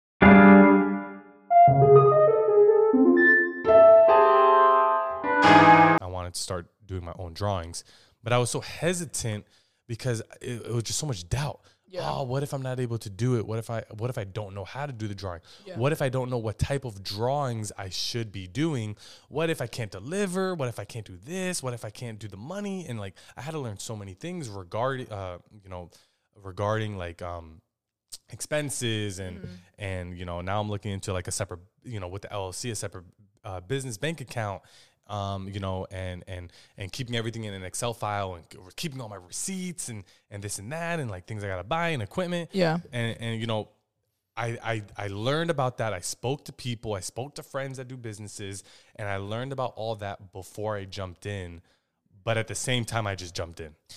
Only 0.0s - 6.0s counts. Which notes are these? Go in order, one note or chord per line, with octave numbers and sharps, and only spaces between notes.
G3 D4 G#4 F5
F5
C#3
G#4
D#6
D#5
A4
G#4
A4
C4
F4
A6
A4 E5
C4 G4 G#4 A5
D4 B4
G#2 E3 D#4 G#5